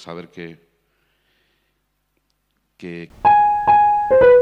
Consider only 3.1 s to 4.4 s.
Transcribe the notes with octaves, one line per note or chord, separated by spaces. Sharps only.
G#5
G#5
C5
B4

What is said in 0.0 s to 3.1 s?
Saber que, que,